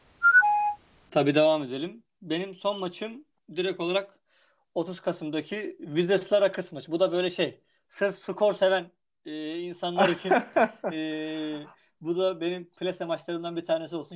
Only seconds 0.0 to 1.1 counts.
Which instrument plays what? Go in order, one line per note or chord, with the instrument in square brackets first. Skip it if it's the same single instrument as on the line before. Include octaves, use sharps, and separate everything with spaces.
[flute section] F6
F#6
G#5